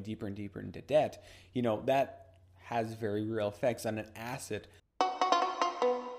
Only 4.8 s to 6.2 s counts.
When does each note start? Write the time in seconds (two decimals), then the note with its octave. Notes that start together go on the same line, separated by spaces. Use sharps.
5.01 F#4
5.21 F#4
5.32 F4
5.42 F#4
5.62 F4
5.82 B3